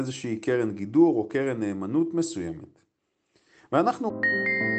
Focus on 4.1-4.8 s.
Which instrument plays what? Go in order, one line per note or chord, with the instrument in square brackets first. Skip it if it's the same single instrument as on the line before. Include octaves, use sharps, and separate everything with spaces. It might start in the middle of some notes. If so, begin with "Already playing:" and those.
Already playing: [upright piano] A2 G3 C4 D#4
[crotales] A#6
[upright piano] G3
[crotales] C7
[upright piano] A2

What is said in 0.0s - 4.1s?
איזושהי קרן גידור או קרן נאמנות מסוימת, ואנחנו